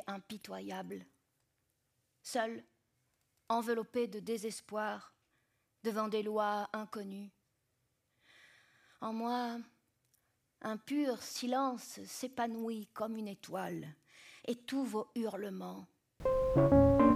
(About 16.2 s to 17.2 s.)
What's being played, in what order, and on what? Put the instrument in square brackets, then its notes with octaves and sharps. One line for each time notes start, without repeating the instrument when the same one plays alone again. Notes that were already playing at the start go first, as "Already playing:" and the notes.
[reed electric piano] C5
C#3 E4 C#5
[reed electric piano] D#2 A2 [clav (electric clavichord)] C#4
[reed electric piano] A#3 D4 C6